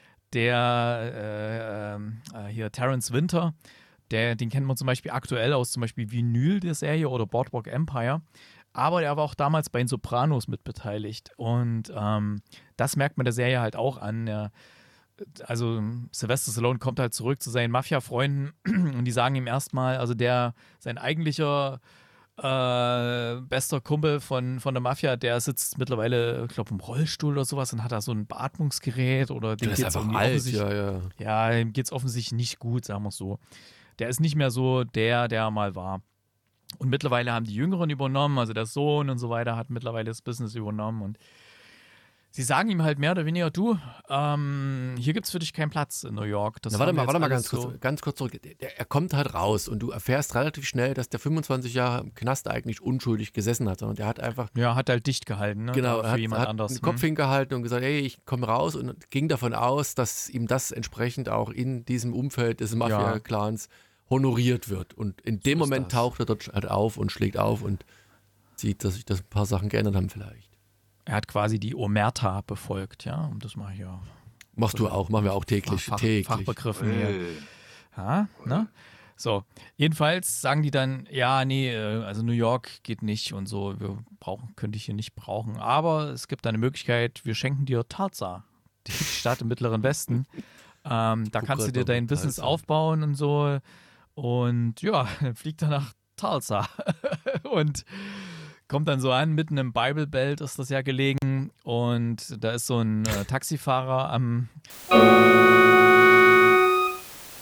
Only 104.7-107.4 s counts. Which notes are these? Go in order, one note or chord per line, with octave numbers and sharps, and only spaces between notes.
A1 A#2 F#4 C#5 D#6